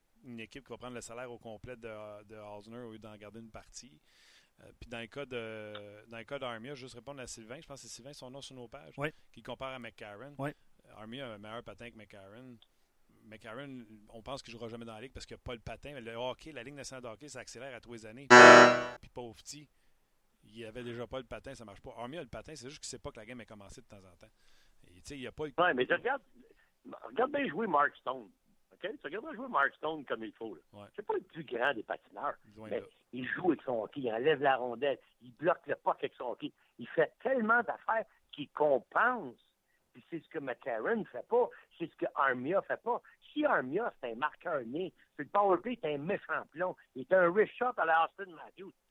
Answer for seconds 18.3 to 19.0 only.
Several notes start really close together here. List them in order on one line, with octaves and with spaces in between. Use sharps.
B2 D#3 G3 E3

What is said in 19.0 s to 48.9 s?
Puis pauvre petit, il avait déjà pas le patin, ça marche pas. Armia a le patin, c'est juste qu'il ne sait pas que la game a commencé de temps en temps. Et, il y a pas le... Ouais, mais tu regardes, regarde bien jouer Mark Stone. OK? Tu regardes jouer Mark Stone comme il faut. Ouais. C'est pas le plus grand des patineurs. Mais là. il joue avec son hockey, il enlève la rondelle, il bloque le puck avec son hockey. Il fait tellement d'affaires qu'il compense. Puis c'est ce que McCarron ne fait pas. C'est ce que Armia fait pas. Si Armia, c'est un marqueur né, c'est le powerplay, c'est un méchant plomb. Il est un rich shot à la Austin Matthews.